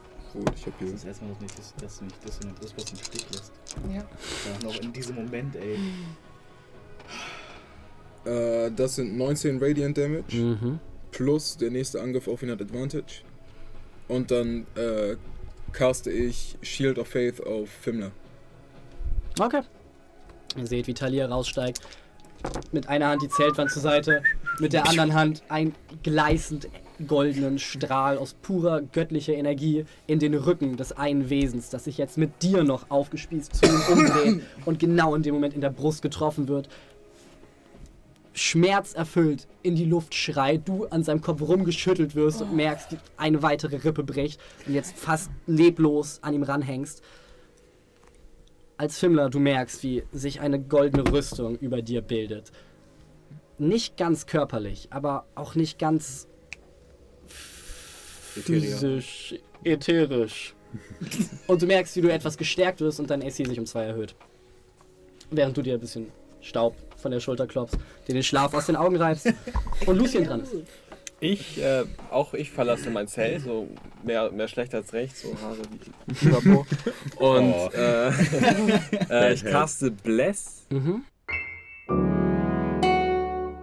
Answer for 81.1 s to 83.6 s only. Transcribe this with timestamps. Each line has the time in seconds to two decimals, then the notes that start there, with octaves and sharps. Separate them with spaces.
81.29 C7 C#7 E7
81.89 D2 E3 F#3 G#3 B3 D6
82.83 F#4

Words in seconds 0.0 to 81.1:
Gut, ich hab hier. Das ist erstmal noch nicht, dass, dass du nicht, dass du nicht das, was im Stich lässt. Ja. Ja, noch in diesem Moment, ey. Äh, das sind 19 Radiant Damage. Mhm. Plus der nächste Angriff auf ihn hat Advantage. Und dann äh, caste ich Shield of Faith auf Fimmler. Okay. Ihr seht, wie Talia raussteigt. Mit einer Hand die Zeltwand zur Seite, mit der anderen Hand ein gleißend goldenen Strahl aus purer göttlicher Energie in den Rücken des einen Wesens, das sich jetzt mit dir noch aufgespießt zu ihm umdreht und genau in dem Moment in der Brust getroffen wird. Schmerzerfüllt in die Luft schreit, du an seinem Kopf rumgeschüttelt wirst und merkst, wie eine weitere Rippe bricht und jetzt fast leblos an ihm ranhängst. Als Fimmler, du merkst, wie sich eine goldene Rüstung über dir bildet. Nicht ganz körperlich, aber auch nicht ganz physisch, ätherisch. und du merkst, wie du etwas gestärkt wirst und dein AC sich um zwei erhöht. Während du dir ein bisschen Staub von der Schulter klopfst, dir den Schlaf aus den Augen reibst und Lucien dran ist. Ich, äh, auch ich verlasse mein Zelt, so mehr, mehr schlecht als recht, so Haare wie. Und Oh. äh, äh, ich caste Bless, Mhm.